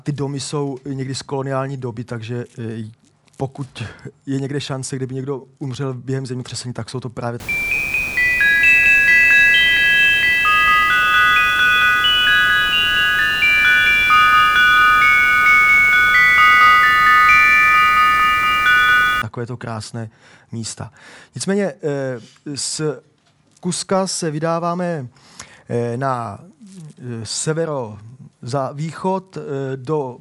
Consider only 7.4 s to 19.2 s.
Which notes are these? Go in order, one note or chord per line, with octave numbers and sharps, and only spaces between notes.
D7
D#7
D#7
B6
G#6
E7
E7
B6
G#6
G7
B6
E7
B6
D#6
D#6
F#6
F#6
D#7
F#6
F#6
F#7
G#6
G#6
F7
F7
A6
D7
F#6
D7
D#6
D#6
F#6
F#6
C#7
C#7
C#7
C#7
F#6
B6
D#6
D#6
A6
A6
D7
D7
D#6
D#6
D#6
D#6
F#6
F#6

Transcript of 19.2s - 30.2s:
takovéto krásné místa. Nicméně z Kuska se vydáváme e, na severo za východ eh, do